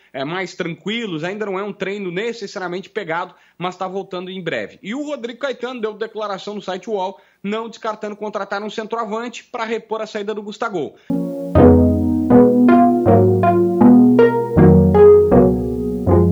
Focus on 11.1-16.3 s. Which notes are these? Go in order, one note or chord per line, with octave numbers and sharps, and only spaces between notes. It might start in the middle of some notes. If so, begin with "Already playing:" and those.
Already playing: F3 A#3 C#4
F2 C#3 G#3 B3 D#4
B2 G#3 B3
F4
G#2 F#3 A#3
F4
B2 G#3 B3
A#4
F2 D#3 F#3 A#3
G#4
C#2 B2 F#3 A#3
F#2 F3 G#3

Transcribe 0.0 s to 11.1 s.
é, mais tranquilos, ainda não é um treino necessariamente pegado, mas está voltando em breve. E o Rodrigo Caetano deu declaração no site UOL, não descartando contratar um centroavante para repor a saída do Gustavo.